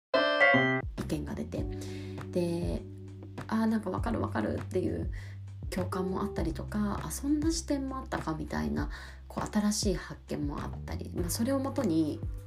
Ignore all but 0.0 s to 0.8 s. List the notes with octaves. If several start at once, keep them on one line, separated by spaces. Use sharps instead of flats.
D4 C5 E5
C#5 F5 B6 C7
C3 C6